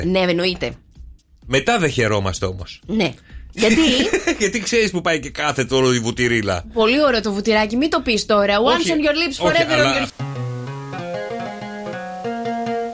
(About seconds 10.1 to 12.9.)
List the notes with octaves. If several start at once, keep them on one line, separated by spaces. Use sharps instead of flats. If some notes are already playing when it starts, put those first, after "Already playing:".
C#3
B2
C#3
F#3
F3
G#3
A#3
F#3
G#3
G#3
F3
F#3
A#3
A#3
A#3